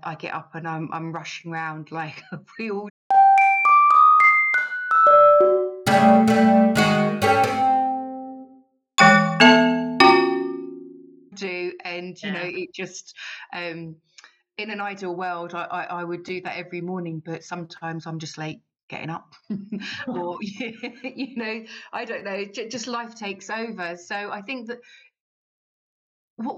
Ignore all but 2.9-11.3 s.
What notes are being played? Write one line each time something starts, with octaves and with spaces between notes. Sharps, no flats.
G5
D7
D6
D#6
C7
F#6
E6
D5
F#4
C#3 G3 A3
G3 A3
D#3 G#3 F#4
C#4 G4 A4
C4
E3 G#3 G5 C#6
B3 A4 E5 A5
C#4 F4 F#4 G5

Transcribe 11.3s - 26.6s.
do, and you yeah. know it just. Um, in an ideal world, I, I, I would do that every morning, but sometimes I'm just late getting up or you know i don't know just life takes over so i think that what,